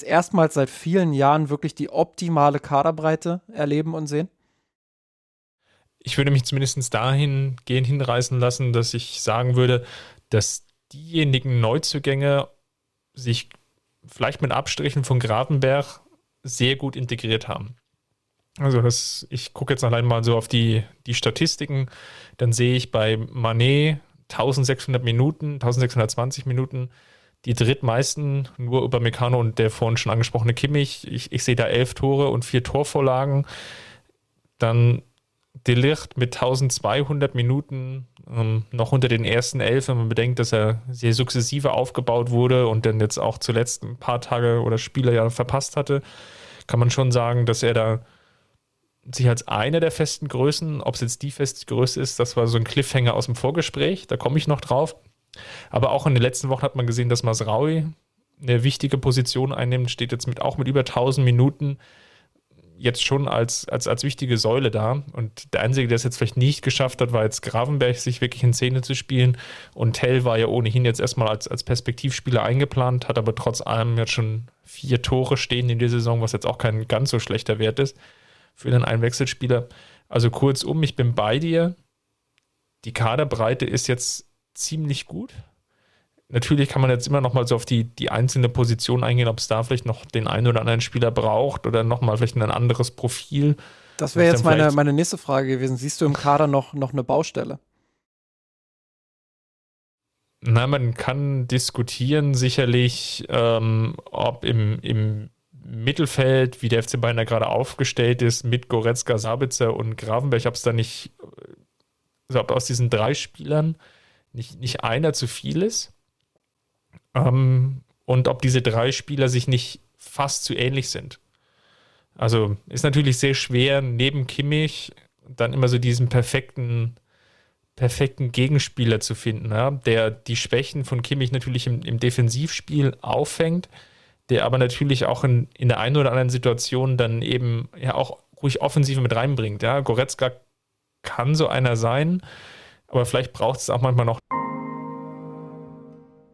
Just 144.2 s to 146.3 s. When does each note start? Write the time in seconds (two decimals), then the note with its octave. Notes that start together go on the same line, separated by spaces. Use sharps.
144.31 D#3 G#3 A#3 C4 A#5 C6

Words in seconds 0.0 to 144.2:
erstmals seit vielen Jahren wirklich die optimale Kaderbreite erleben und sehen? Ich würde mich zumindest dahingehend hinreißen lassen, dass ich sagen würde, dass diejenigen Neuzugänge sich vielleicht mit Abstrichen von Gravenberg sehr gut integriert haben. Also das, ich gucke jetzt allein mal so auf die, die Statistiken, dann sehe ich bei Manet 1600 Minuten, 1620 Minuten, die drittmeisten nur über Meccano und der vorhin schon angesprochene Kimmich. Ich, ich sehe da elf Tore und vier Torvorlagen. Dann Delicht mit 1200 Minuten ähm, noch unter den ersten elf, wenn man bedenkt, dass er sehr sukzessive aufgebaut wurde und dann jetzt auch zuletzt ein paar Tage oder Spiele ja verpasst hatte, kann man schon sagen, dass er da sich als eine der festen Größen, ob es jetzt die feste Größe ist, das war so ein Cliffhanger aus dem Vorgespräch, da komme ich noch drauf. Aber auch in den letzten Wochen hat man gesehen, dass Masraui eine wichtige Position einnimmt, steht jetzt mit auch mit über 1000 Minuten jetzt schon als, als, als wichtige Säule da. Und der Einzige, der es jetzt vielleicht nicht geschafft hat, war jetzt Gravenberg, sich wirklich in Szene zu spielen. Und Tell war ja ohnehin jetzt erstmal als, als Perspektivspieler eingeplant, hat aber trotz allem jetzt schon vier Tore stehen in der Saison, was jetzt auch kein ganz so schlechter Wert ist für einen Einwechselspieler. Also kurzum, ich bin bei dir. Die Kaderbreite ist jetzt ziemlich gut. Natürlich kann man jetzt immer noch mal so auf die, die einzelne Position eingehen, ob es da vielleicht noch den einen oder anderen Spieler braucht oder noch mal vielleicht ein anderes Profil. Das wäre jetzt meine, meine nächste Frage gewesen. Siehst du im Kader noch, noch eine Baustelle? Na, man kann diskutieren sicherlich, ähm, ob im, im Mittelfeld, wie der FC Bayern da gerade aufgestellt ist, mit Goretzka, Sabitzer und Gravenberg, ob es da nicht, also ob aus diesen drei Spielern nicht, nicht einer zu viel ist. Ähm, und ob diese drei Spieler sich nicht fast zu ähnlich sind. Also ist natürlich sehr schwer, neben Kimmich dann immer so diesen perfekten, perfekten Gegenspieler zu finden, ja? der die Schwächen von Kimmich natürlich im, im Defensivspiel auffängt, der aber natürlich auch in, in der einen oder anderen Situation dann eben ja auch ruhig Offensive mit reinbringt. Ja? Goretzka kann so einer sein, aber vielleicht braucht es auch manchmal noch